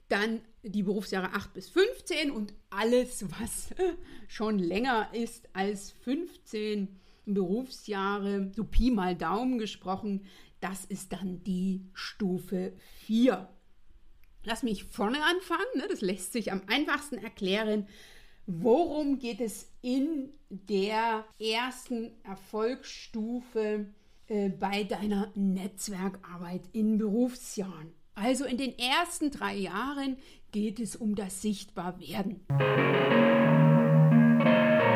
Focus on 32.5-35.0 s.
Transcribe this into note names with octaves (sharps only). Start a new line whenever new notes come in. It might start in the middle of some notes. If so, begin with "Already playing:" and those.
Already playing: C#3
G#4 C5
C#4 F#4 A#4
G#4 C5
A#3 A#4 C#5
D#3
D#3
A#3
C#5
A#3 C5 D#5
A#2 A#4 C#5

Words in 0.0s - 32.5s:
dann die Berufsjahre 8 bis 15 und alles, was schon länger ist als 15 Berufsjahre, so Pi mal Daumen gesprochen, das ist dann die Stufe 4. Lass mich vorne anfangen, ne? das lässt sich am einfachsten erklären. Worum geht es in der ersten Erfolgsstufe äh, bei deiner Netzwerkarbeit in Berufsjahren? Also in den ersten drei Jahren geht es um das Sichtbarwerden.